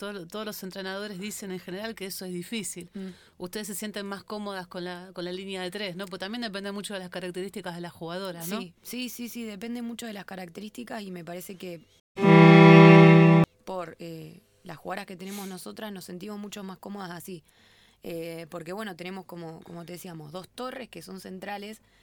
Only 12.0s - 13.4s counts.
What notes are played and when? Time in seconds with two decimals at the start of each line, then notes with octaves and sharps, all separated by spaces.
12.21 E3 G3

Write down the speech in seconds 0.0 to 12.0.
todos los entrenadores dicen en general que eso es difícil. Mm. Ustedes se sienten más cómodas con la, con la línea de 3, ¿no? Pues también depende mucho de las características de las jugadoras, ¿no? Sí, sí, sí, sí, depende mucho de las características y me parece que